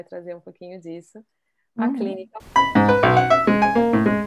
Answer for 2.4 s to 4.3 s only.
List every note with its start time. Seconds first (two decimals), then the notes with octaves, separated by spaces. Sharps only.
2.56 B5
2.75 G#2
2.89 B4
3.03 B1
3.17 F#5
3.30 E5
3.47 G#3
3.62 G#5
3.75 A#3
3.93 A2
4.06 G#3